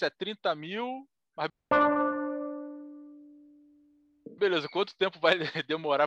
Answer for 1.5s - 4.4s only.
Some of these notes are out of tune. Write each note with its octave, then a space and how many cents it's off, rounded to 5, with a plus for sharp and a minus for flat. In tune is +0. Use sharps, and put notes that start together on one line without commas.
D4 +0 C5 +20